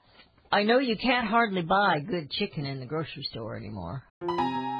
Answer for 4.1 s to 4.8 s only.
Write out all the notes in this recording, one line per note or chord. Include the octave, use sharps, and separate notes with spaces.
F3
B5
C3 G#5 A#5
C3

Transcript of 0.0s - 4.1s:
I know you can't hardly buy good chicken in the grocery store anymore.